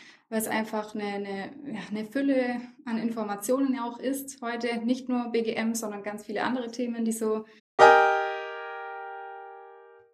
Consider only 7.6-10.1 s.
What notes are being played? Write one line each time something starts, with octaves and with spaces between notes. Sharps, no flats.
G4 A#4 D#5 G5 G#5